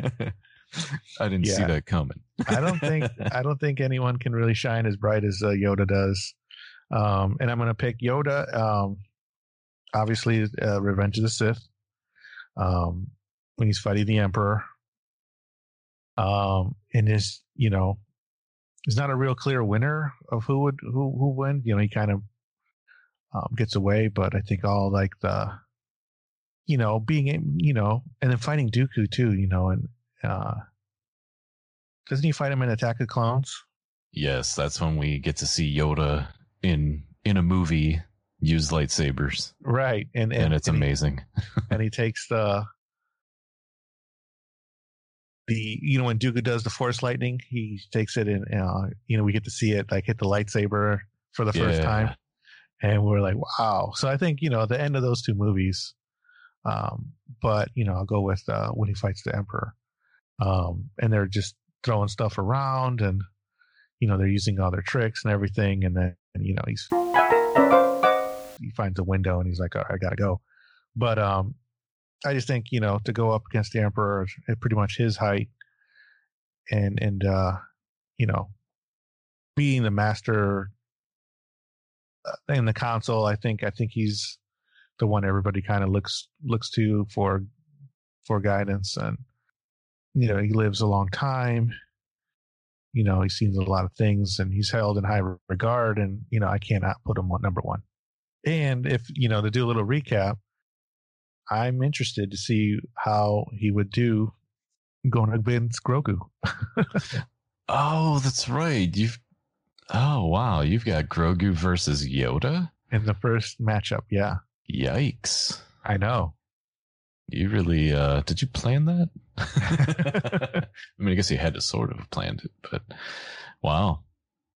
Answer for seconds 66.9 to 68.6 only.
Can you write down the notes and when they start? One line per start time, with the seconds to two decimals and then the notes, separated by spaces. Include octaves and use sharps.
66.92 F4
67.14 E5 F#5 G#5 B5
67.30 A#4 A#5
67.55 C#4 B4 D5 E5 A#5
67.71 C5 F5 D6
68.03 C5 D#5 F#5 D6